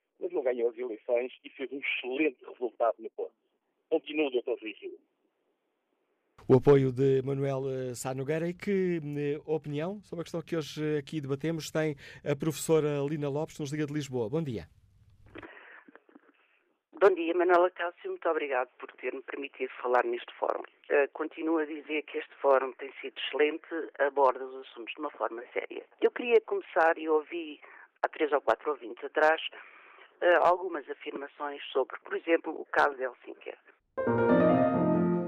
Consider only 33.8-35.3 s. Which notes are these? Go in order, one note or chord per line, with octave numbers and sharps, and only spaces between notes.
C5
A#2 A#4
A#4
F3 C4 D#4 D5
D#5
C3 F5
D#5
F3 A3 D#4
F3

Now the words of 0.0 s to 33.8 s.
mas não ganhou as eleições e fez um excelente resultado no Porto. Continua, Dr. Rui. O apoio de Manuel eh, Sá Nogueira e que eh, opinião sobre a questão que hoje eh, aqui debatemos tem a professora Lina Lopes, nos Liga de Lisboa. Bom dia. Bom dia, Manuela Cássio. Muito obrigado por ter-me permitido falar neste fórum. Uh, continuo a dizer que este fórum tem sido excelente, aborda os assuntos de uma forma séria. Eu queria começar, e ouvi há três ou quatro ouvintes atrás, uh, algumas afirmações sobre, por exemplo, o caso de Helsinki,